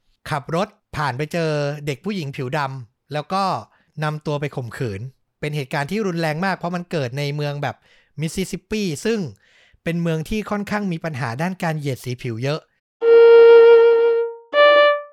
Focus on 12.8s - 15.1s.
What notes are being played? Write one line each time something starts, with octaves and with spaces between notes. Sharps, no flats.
A#4
D5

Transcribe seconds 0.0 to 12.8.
ขับรถผ่านไปเจอเด็กผู้หญิงผิวดำแล้วก็นำตัวไปข่มขืนเป็นเหตุการณ์ที่รุนแรงมาก เพราะมันเกิดในเมืองแบบมิสซิสซิปปีซึ่งเป็นเมืองที่ค่อนข้างมีปัญหาด้านการเหยียดสีผิวเยอะ